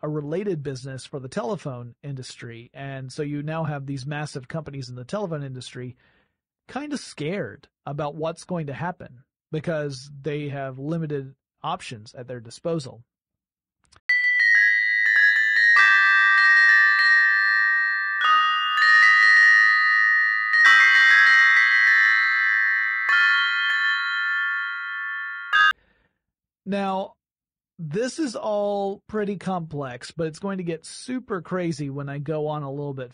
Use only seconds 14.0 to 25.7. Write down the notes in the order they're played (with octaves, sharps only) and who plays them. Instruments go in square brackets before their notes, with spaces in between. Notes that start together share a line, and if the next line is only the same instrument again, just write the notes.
[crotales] B6
B6
A#6
G#6
A6
G#6
A6
A#6
D6 G6 B6
A#6
A#6
A6
A#6
D#6 F#6
A6
A#6
B6
A#6
A#6
A6
A#6
C#6 E6 G6 B6
C7
A#6
G#6
A#6
B6
A6
C#6 F6 A6
A6
D#6 G6 G#6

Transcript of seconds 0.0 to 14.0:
a related business for the telephone industry. And so you now have these massive companies in the telephone industry kind of scared about what's going to happen because they have limited options at their disposal.